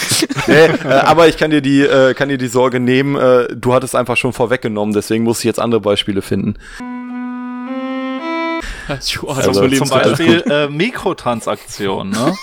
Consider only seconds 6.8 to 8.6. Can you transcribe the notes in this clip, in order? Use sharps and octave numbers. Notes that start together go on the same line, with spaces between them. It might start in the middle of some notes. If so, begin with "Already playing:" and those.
Already playing: B3
B3
C4
E4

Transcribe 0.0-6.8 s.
Nee, äh, aber ich kann dir die, äh, kann dir die Sorge nehmen. Äh, du hattest einfach schon vorweggenommen, deswegen muss ich jetzt andere Beispiele finden.